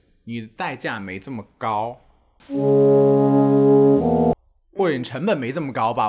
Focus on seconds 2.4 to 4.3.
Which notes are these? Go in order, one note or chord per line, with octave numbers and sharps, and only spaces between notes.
C#3 G#3 C#4
E2 B2 A#3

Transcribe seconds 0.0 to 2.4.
你的代价没这么高，